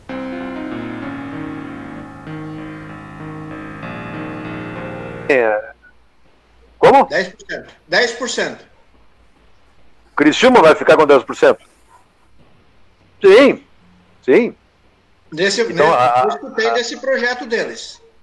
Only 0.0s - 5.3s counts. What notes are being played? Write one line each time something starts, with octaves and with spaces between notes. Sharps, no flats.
C2 C4
F4
C2
D#4
A#2
D#4
G#1 C#4
D#3
G#1
G#1
D#3
G#1
G#1
D#3
G#1
A#1
D#3
A#1
D#2 C5
A#4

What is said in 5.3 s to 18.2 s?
É, como? 10%. 10%. Cristiúma vai ficar com 10%? Sim, sim. Nesse, então, né, a, a, desse projeto deles.